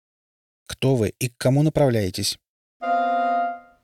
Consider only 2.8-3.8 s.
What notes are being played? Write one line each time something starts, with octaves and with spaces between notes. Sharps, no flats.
B3 C4 D#5 F5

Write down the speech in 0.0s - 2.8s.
Кто вы и к кому направляетесь?»